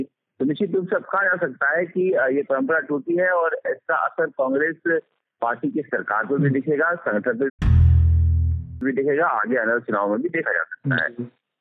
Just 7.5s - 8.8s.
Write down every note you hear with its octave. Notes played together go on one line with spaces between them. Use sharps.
E2 B2